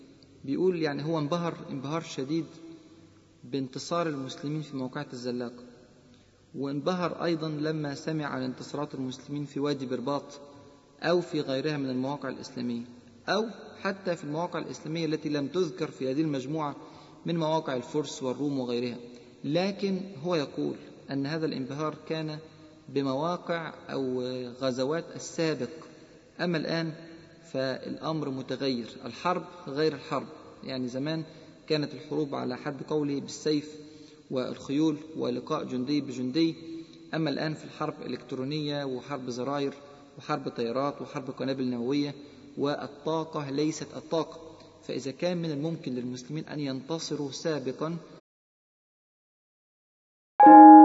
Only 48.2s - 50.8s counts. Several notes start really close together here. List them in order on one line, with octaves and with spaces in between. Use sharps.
G#5 C5 D#4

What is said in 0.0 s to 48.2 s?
بيقول يعني هو انبهر انبهار شديد بانتصار المسلمين في موقعة الزلاقة وانبهر أيضا لما سمع عن انتصارات المسلمين في وادي برباط أو في غيرها من المواقع الإسلامية أو حتى في المواقع الإسلامية التي لم تذكر في هذه المجموعة من مواقع الفرس والروم وغيرها. لكن هو يقول أن هذا الانبهار كان بمواقع أو غزوات السابق. أما الآن فالأمر متغير. الحرب غير الحرب. يعني زمان كانت الحروب على حد قوله بالسيف والخيول ولقاء جندي بجندي. أما الآن في الحرب إلكترونية وحرب زراير وحرب طيارات وحرب قنابل نووية والطاقة ليست الطاقة. فإذا كان من الممكن للمسلمين أن ينتصروا سابقا